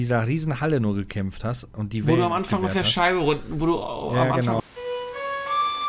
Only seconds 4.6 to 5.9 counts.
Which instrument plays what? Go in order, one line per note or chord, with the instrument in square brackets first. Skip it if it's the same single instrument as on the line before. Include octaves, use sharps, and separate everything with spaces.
[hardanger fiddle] B4
C#5
D6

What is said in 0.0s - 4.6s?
dieser riesen Halle nur gekämpft hast und die wo du Wellen am Anfang auf der. Scheibe, wo du Ja, am Anfang genau.